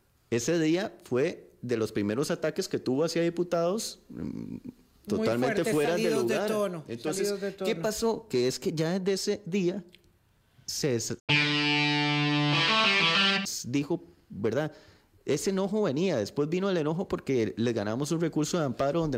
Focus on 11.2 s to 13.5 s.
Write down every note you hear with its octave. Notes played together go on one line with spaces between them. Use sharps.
D3
E3
A3
G3
E3
G3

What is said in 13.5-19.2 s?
dijo, ¿verdad? Ese enojo venía, después vino el enojo porque le ganamos un recurso de amparo donde